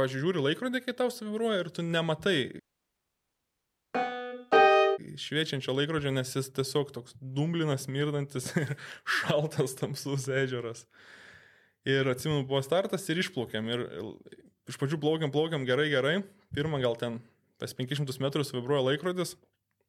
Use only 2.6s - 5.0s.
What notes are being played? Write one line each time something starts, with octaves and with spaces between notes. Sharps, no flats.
B3
G4 A4 D#5